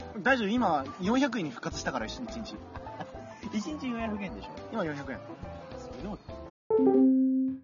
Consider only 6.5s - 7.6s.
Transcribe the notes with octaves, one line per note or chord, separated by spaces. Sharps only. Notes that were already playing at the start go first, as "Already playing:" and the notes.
A4
C4
G4
C4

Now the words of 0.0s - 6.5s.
大丈夫、今400円に復活したから1日。1日400円でしょ？今400円。それでも、